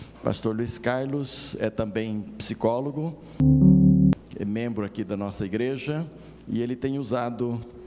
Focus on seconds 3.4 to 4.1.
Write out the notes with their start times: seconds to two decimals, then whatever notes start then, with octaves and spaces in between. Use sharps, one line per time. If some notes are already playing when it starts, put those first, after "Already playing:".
Already playing: D2 D3 C4
3.61 F#3